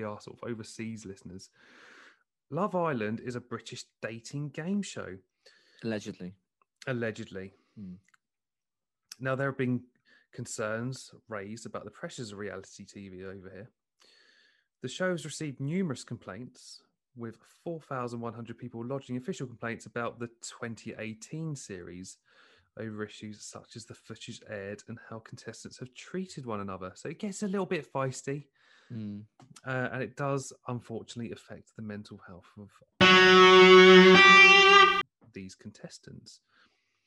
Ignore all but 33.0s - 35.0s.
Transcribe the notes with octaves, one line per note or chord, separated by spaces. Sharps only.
F#3
G4